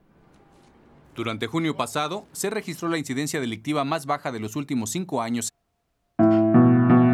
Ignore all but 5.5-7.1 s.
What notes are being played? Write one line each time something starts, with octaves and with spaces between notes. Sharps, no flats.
A2
B2
B2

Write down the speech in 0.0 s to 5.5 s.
Durante junio pasado, se registró la incidencia delictiva más baja de los últimos cinco años